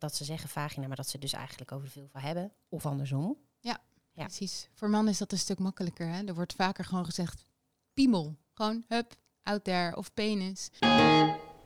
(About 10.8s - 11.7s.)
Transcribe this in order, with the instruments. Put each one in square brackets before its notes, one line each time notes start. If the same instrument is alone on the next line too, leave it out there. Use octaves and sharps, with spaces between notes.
[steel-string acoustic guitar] D#2 [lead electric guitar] G#4
[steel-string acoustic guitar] D#3